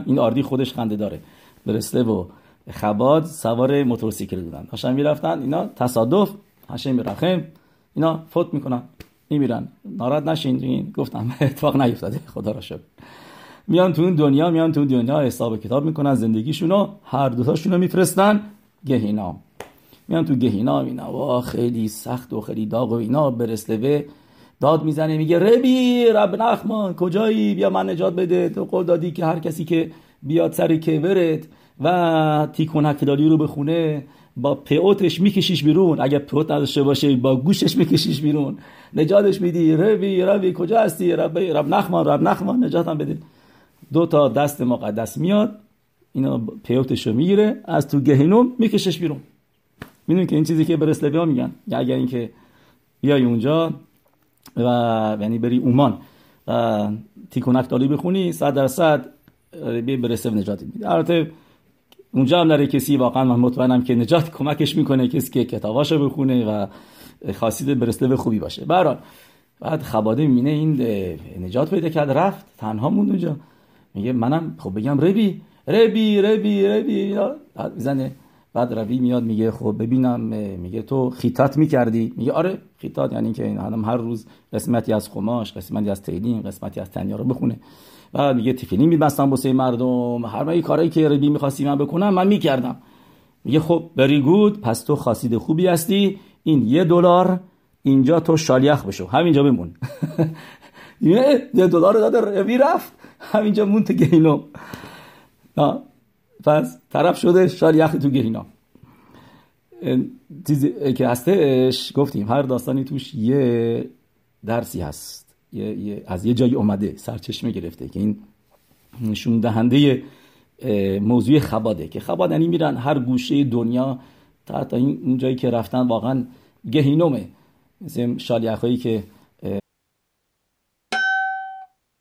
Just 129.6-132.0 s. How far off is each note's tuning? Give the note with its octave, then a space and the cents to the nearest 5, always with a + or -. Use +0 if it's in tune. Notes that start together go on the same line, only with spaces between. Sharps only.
G5 -40